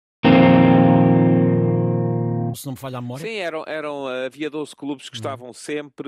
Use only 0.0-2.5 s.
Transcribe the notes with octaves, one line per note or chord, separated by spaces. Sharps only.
F2 A#2 D#3 A#3 C4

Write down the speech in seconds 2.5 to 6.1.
Se não me falha a memória. Sim, eram, eram, havia 12 clubes que uhum. estavam sempre,